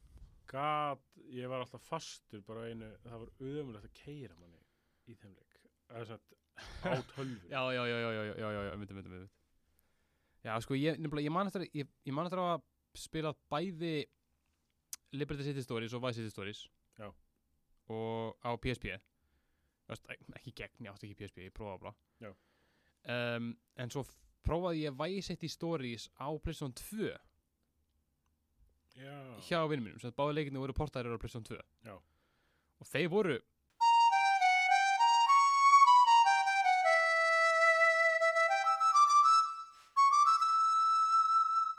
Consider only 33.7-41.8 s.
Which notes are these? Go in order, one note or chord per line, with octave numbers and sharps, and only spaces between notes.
A#5
G5
F#5
G5
A#5
C#6
B5
A#5
G5
G5
F#5
E5
E5
E5
G5
E6
E6
D6
D6
E6
C#6
D6
E6
E6